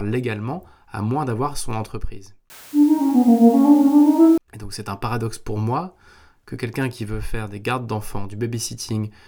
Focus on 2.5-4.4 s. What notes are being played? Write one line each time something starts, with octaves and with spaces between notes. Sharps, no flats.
D4
D#4
C#4
B3
A#3
A#3
C#4
D4
C#4
D4
D#4
E4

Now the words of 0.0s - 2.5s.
légalement, à moins d'avoir son entreprise.